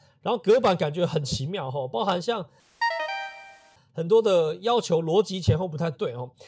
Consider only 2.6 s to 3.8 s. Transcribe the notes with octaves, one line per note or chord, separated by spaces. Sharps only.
A#5
E5
D#5
G5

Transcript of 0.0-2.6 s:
然后隔板感觉很奇妙哈，包含像